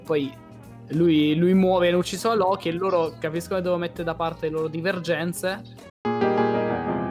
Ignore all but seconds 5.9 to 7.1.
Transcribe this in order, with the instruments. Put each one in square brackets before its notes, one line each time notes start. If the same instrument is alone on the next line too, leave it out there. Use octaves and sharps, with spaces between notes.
[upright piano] A#2 [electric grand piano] G#4
[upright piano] G3 A#3 D#4 [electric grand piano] G4
[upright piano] A#2 [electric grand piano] G#4
[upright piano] G3 A#3 D#4
E2
C3 F3 G#3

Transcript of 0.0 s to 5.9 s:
poi lui, lui muove, viene ucciso a Loki e loro capiscono che devono mettere da parte le loro divergenze